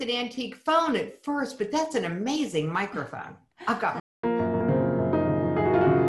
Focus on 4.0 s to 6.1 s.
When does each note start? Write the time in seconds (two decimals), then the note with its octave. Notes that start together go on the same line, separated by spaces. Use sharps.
4.23 F3 A#3
4.39 F#2
4.54 F#2
4.60 A#3
4.68 C#3 C4
4.83 F3
4.98 F#2
5.13 F#2 D#4
5.27 C#3
5.43 F3
5.57 F#2 G#4
5.65 F#4
5.72 F#2 F4
5.81 F#4
5.87 C#3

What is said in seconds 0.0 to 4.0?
an antique phone at first, but that's an amazing microphone. I've got